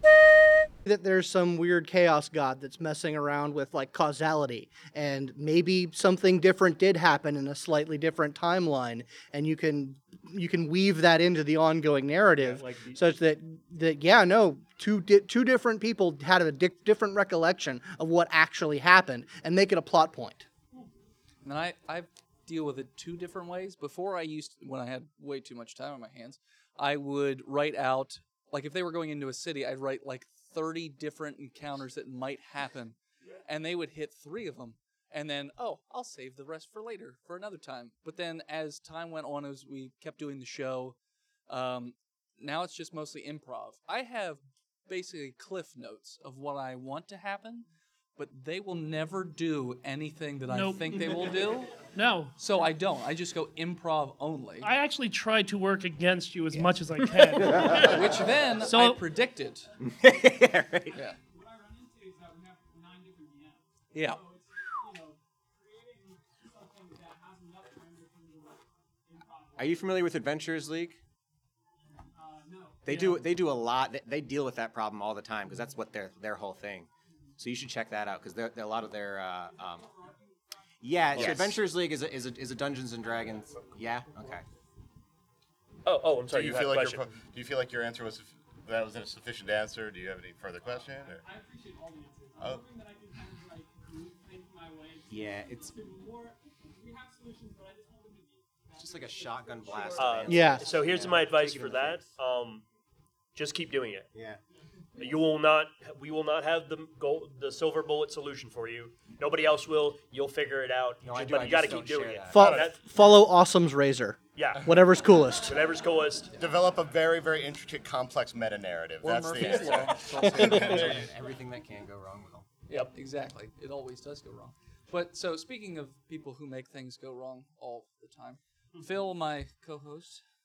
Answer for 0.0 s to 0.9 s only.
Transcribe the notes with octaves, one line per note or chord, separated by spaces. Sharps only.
D#5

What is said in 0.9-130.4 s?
that there's some weird chaos god that's messing around with like causality, and maybe something different did happen in a slightly different timeline, and you can you can weave that into the ongoing narrative, like the- such that that yeah, no, two di- two different people had a di- different recollection of what actually happened, and make it a plot point. And I, I deal with it two different ways. Before I used, when I had way too much time on my hands, I would write out, like if they were going into a city, I'd write like 30 different encounters that might happen. And they would hit three of them. And then, oh, I'll save the rest for later, for another time. But then as time went on, as we kept doing the show, um, now it's just mostly improv. I have basically cliff notes of what I want to happen, but they will never do anything that I think they will do. No, So I don't. I just go improv only. I actually try to work against you as much as I can. which then So- I predicted. yeah, right. Yeah. What I run into is that we have nine different DMs. Yeah. So it's, you know, creating something that has enough time to kind of like improv. Are you familiar with Adventurers League? Uh, no. They do they do a lot. They, they deal with that problem all the time because that's what their their whole thing. So you should check that out because they're, they're a lot of their. Uh, um, yeah, so Yes. Adventurers League is a, is a is a Dungeons and Dragons. Yeah. Okay. Oh, oh, I'm Do sorry. you you had feel a like question. your do you feel like your answer was that was a sufficient answer? Do you have any further question? Or? I appreciate all the answers. I'm Oh. hoping that I can kind of like think my way. Yeah, it's to more. We have solutions, but I just want them to be. just like a shotgun blast. Uh. Yeah. So here's Yeah, my advice for that. Um, just keep doing it. Yeah. You will not. We will not have the gold, the silver bullet solution for you. Nobody else will. You'll figure it out. No, I do, but I you got to just keep don't doing share it. that. Fo- That- follow Awesome's razor, yeah. whatever's coolest. Whatever's coolest. Develop a very very intricate complex meta narrative. Or That's the Murphy's answer. Law. Everything that can go wrong will. Yep, exactly. It always does go wrong. But so speaking of people who make things go wrong all the time, mm-hmm. Phil, my co-host,